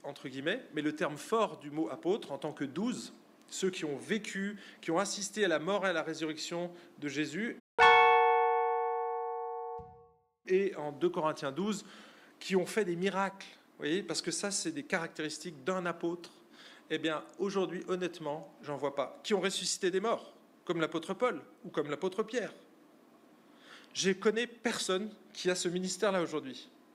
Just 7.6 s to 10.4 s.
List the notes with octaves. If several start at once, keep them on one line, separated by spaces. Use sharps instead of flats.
A#4 F#5 A5 C#6